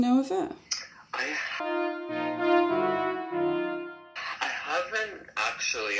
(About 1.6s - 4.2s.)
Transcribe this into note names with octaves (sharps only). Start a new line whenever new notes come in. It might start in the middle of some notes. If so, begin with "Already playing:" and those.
Already playing: D#4 F4
A#2 F3 D#4 F4
D#4 F4
G2 D3 F3 E4 F#4
F#2 D#3 F#3 D#4 F4